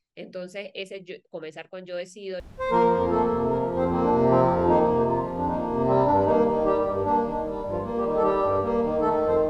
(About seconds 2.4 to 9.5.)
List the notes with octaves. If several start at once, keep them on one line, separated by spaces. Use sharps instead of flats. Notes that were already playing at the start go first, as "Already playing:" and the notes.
C5
F3 A#3 A#4
F2
A3 A#3 A4
C3
F3 A#3 A#4
F2
C4 C5
A#3 C4
D4
C3
F3 C4
F2
D#3 A#3 D#4
C3
F3 F4
F2
D4
D#3 A#3 D#4
C3
G3 C4
G2 D4
D#3 A#3 D#4
D#3
G3 G4
G2
A#3 D4
D#3
G3
G2
F3 F4
A#3
G3 G4
D#3
A4
G3 G4
G2
A#3
D#3
D#3 A3 A4
F2
C4 C5